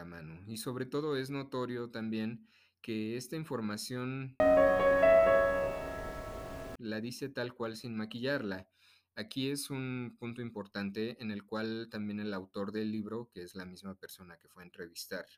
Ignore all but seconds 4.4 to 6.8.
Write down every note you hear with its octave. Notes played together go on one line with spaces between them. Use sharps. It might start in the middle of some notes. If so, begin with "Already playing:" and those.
Already playing: F#2 D#5 F#5
C#5
C#5
E5
C#5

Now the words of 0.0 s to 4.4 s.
mano y sobre todo es notorio también que esta información